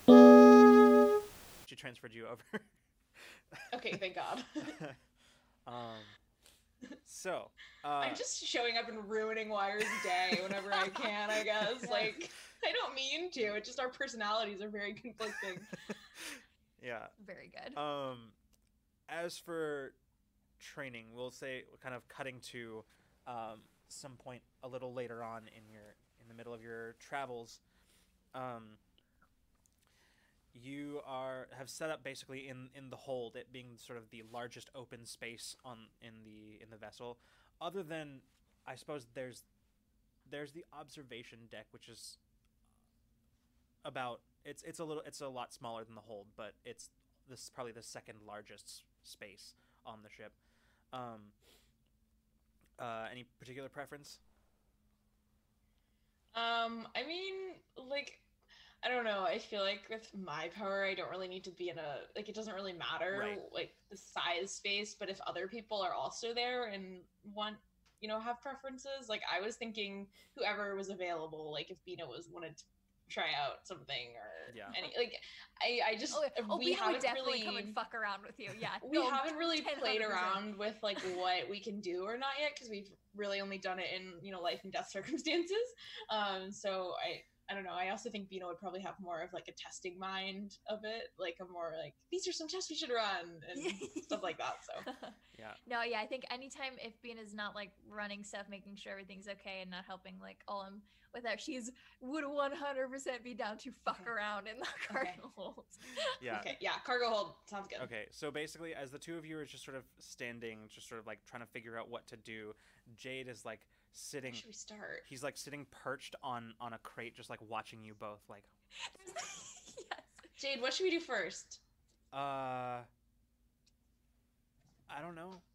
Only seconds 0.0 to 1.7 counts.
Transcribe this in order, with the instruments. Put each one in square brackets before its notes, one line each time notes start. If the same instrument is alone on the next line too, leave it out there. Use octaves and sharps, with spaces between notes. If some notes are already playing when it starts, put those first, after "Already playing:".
[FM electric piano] B3 D5 [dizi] G#4